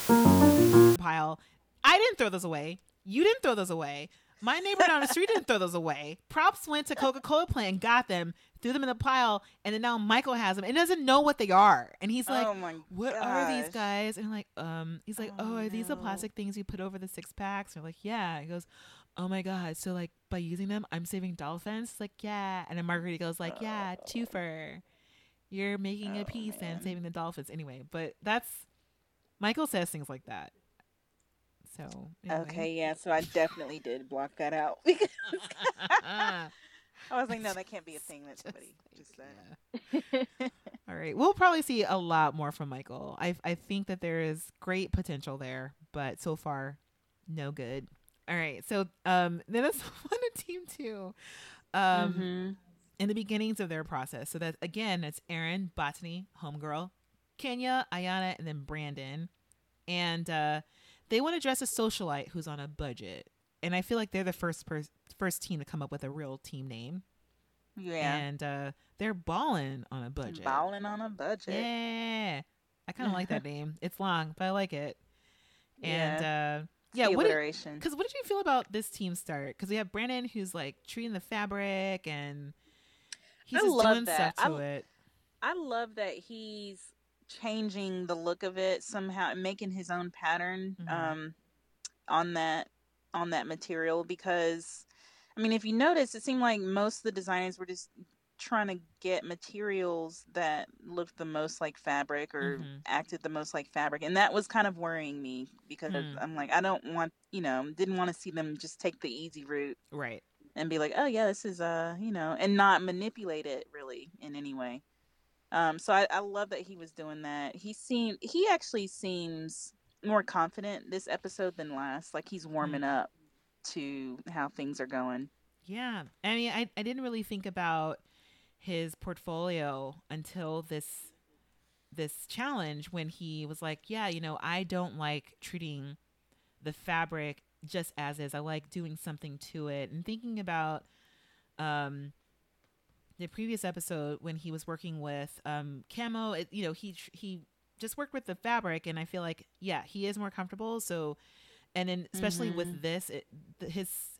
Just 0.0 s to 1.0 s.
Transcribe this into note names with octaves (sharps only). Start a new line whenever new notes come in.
A#3
F#2
D4
A#2
A#2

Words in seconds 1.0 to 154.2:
pile. I didn't throw those away. You didn't throw those away. My neighbor down the street didn't throw those away. Props went to Coca Cola plant and got them, threw them in the pile, and then now Michael has them and doesn't know what they are. And he's like, Oh "What are these guys?" And I'm like, um, he's like, "Oh, are these the plastic things you put over the six packs?" And like, "Yeah." He goes, "Oh my god!" So like by using them, I'm saving dolphins. It's like, yeah. And then Margarita goes like, "Yeah, twofer. You're making a piece and saving the dolphins anyway." But that's Michael says things like that. So anyway. Okay, yeah, so I definitely did block that out because I was like, no, that can't be a thing that somebody just said. All right. We'll probably see a lot more from Michael. I I think that there is great potential there, but so far, no good. All right. So um then it's on to team two. Um in the beginnings of their process. So that again, it's Aaron, Batani, Homegirl, Kenya, Ayana, and then Brandon. And uh they want to dress a socialite who's on a budget. And I feel like they're the first per- first team to come up with a real team name. Yeah, And uh they're balling on a budget. balling on a budget. Yeah. I kind of like that name. It's long, but I like it. And uh yeah, The what did, alliteration. cuz what did you feel about this team start? Cuz we have Brandon who's like treating the fabric and he's I just doing that. stuff to I- it. I love that he's changing the look of it somehow and making his own pattern Mm-hmm. um, on that on that material because I mean if you notice it seemed like most of the designers were just trying to get materials that looked the most like fabric or Mm-hmm. acted the most like fabric and that was kind of worrying me because Hmm. I'm like I don't want you know didn't want to see them just take the easy route Right. and be like, oh yeah, this is uh, you know, and not manipulate it really in any way. Um, so I, I love that he was doing that. He seemed he actually seems more confident this episode than last. Like he's warming up to how things are going. Yeah. I mean, I I didn't really think about his portfolio until this this challenge when he was like, "Yeah, you know, I don't like treating the fabric just as is. I like doing something to it." And thinking about um the previous episode when he was working with um camo, it, you know, he he just worked with the fabric and I feel like yeah, he is more comfortable. So and then especially with this it, his